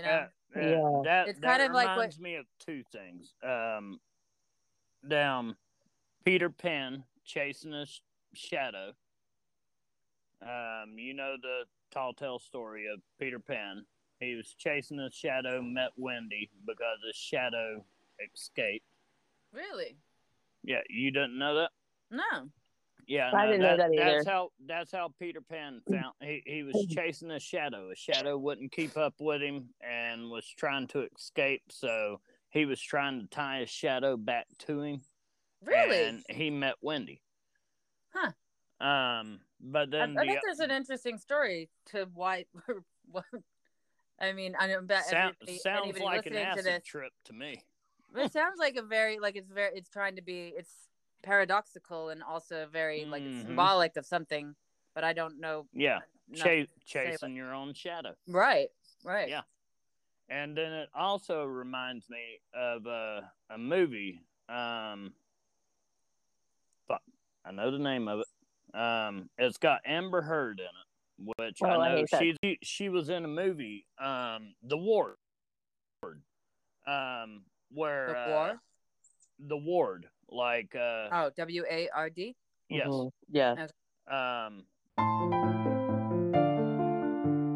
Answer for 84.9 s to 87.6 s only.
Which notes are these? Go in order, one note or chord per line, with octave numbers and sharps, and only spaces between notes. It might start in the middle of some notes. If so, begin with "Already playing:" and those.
A2 A5 C6
F3
G5 B5
A2
C4
A2
F3
D3 D5 F5
A3
F4
D4
D3